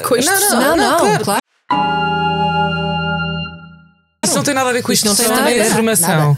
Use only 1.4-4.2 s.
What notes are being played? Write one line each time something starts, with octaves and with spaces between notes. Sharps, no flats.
E2 G3 D4 G#5 B5 F6